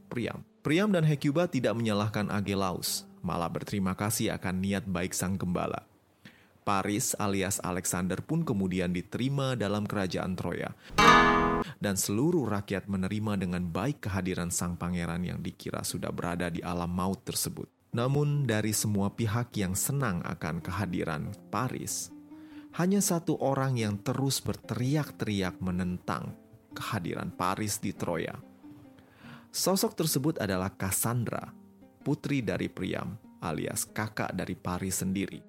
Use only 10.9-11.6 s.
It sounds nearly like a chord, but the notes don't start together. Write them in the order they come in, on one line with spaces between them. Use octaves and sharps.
G#3 A#3 E3 B3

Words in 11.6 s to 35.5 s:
dan seluruh rakyat menerima dengan baik kehadiran sang pangeran yang dikira sudah berada di alam maut tersebut. Namun dari semua pihak yang senang akan kehadiran Paris, hanya satu orang yang terus berteriak-teriak menentang kehadiran Paris di Troya. Sosok tersebut adalah Cassandra, putri dari Priam alias kakak dari Paris sendiri.